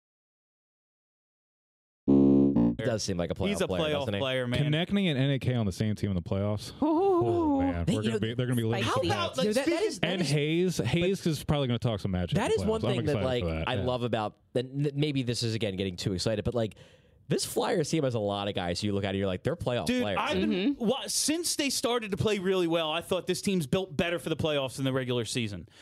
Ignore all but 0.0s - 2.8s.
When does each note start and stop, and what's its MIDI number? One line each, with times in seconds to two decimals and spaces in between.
2.07 2.50 37
2.55 2.68 34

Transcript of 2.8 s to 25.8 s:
He does seem like a playoff He's a player, playoff doesn't he? player, man. Connecting and NAK on the same team in the playoffs. Oh man, They- we're gonna know, be, they're gonna be living How about like Dude, that- that speaking- is- that and is- Hayes, Hayes is probably going to talk some magic. That in the is one thing that like that, I yeah. love about that. N- Maybe this is again getting too excited, but like this Flyers team has a lot of guys you look at and you're like they're playoff Dude, players. I've been, mm-hmm. wa- since they started to play really well, I thought this team's built better for the playoffs than the regular season.